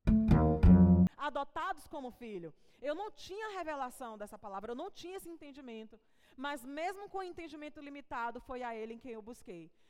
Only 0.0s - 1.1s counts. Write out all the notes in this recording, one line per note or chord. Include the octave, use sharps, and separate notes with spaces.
A3
D#2 B3
F2 F#3